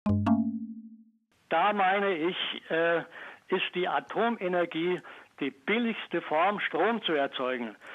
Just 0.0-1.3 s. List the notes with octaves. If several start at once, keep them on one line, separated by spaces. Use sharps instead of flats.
G2 G#3
A3 A#3 C#4